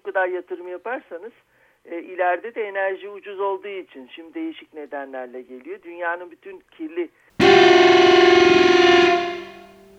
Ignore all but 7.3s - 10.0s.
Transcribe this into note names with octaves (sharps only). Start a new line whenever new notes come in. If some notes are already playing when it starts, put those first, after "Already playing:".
G3 A3 F4 F#4